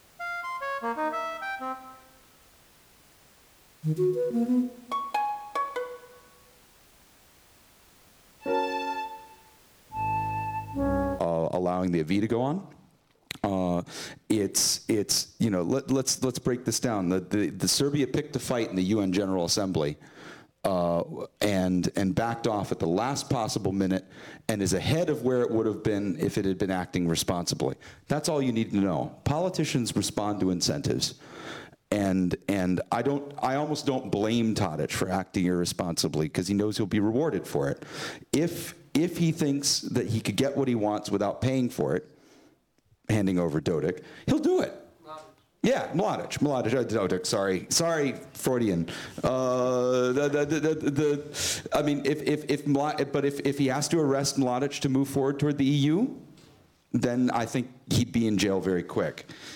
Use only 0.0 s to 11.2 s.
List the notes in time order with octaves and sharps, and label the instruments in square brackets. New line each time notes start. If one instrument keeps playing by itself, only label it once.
[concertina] F5
C6
C#5
A#3
D#4
E5
G5
C4
[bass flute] D#3
F#4
B4
A#3
B3
[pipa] C#6
G#5
C#5
B4
[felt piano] C#4 F#4 A#4 [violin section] A5
[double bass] G#1 [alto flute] A5
[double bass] C2 G2 [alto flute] C#4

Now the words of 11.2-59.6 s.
allowing the AV to go on. Uh, it's it's you know let, let's let's break this down. The, the the Serbia picked a fight in the UN General Assembly. Uh, and and backed off at the last possible minute and is ahead of where it would have been if it had been acting responsibly. That's all you need to know. Politicians respond to incentives and and I don't I almost don't blame Tadic for acting irresponsibly because he knows he'll be rewarded for it. If if he thinks that he could get what he wants without paying for it, handing over Dodik, he'll do it. Yeah, Mladic. Mladic. Oh, sorry, sorry, Freudian. Uh, the, the, the, the, I mean, if if if Mladic, but if if he has to arrest Mladic to move forward toward the EU, then I think he'd be in jail very quick.